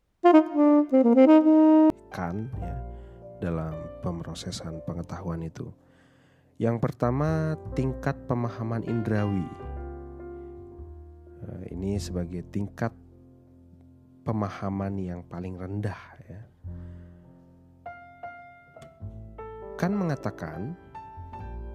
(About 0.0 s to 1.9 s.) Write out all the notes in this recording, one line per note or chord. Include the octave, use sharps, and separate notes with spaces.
F4
D#4
D4
C4
A#3
C4
D#4
D#4